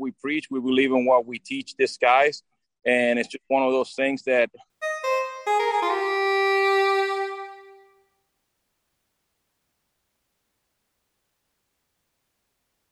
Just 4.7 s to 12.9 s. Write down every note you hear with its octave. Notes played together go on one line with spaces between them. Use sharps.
D#5
C5
G#4
A#4
G#4
F4
G4